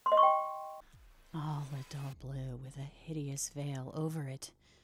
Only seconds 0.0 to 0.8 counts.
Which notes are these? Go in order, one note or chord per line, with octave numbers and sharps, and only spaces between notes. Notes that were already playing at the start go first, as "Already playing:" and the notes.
C6
D#5
C#6
G5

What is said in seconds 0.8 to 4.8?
All a dull blue with a hideous veil over it